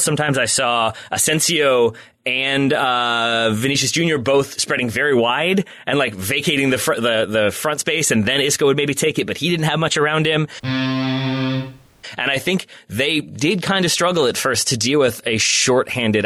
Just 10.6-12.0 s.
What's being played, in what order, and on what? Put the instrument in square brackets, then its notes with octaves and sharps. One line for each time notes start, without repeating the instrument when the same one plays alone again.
[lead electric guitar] C3